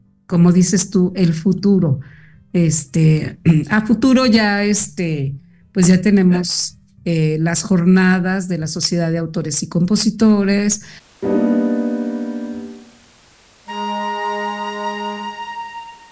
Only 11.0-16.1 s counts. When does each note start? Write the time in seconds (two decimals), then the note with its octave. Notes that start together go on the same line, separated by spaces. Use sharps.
11.22 G3 A#3 B3 D4 D#4
13.68 G#3 A#5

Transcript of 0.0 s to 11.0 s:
como dices tú, el futuro. Este, a futuro ya, este, pues ya tenemos eh, las jornadas de la Sociedad de Autores y Compositores,